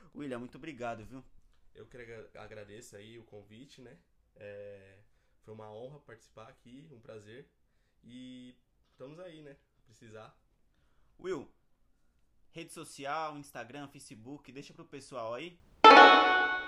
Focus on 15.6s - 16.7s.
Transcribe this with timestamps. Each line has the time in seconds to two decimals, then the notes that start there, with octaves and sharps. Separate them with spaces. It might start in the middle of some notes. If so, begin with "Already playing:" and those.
15.84 A4
15.90 C#4
15.97 F#4